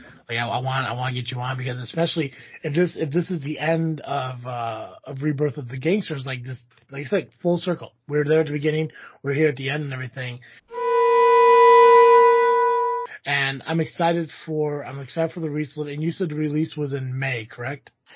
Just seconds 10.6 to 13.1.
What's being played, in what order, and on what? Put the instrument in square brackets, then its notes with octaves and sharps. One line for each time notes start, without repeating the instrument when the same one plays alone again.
[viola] A#4 B4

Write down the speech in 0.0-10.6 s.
Like I, I want I want to get you on because especially if this if this is the end of uh of rebirth of the gangsters, like this, like I said, full circle. We are there at the beginning, we're here at the end, and everything.